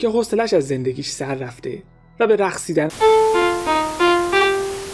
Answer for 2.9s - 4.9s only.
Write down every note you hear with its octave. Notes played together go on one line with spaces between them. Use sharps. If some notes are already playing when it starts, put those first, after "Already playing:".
A4
F4
D#4
F4
G4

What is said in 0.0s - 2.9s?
که حوصلش از زندگیش سر رفته و به رقصیدن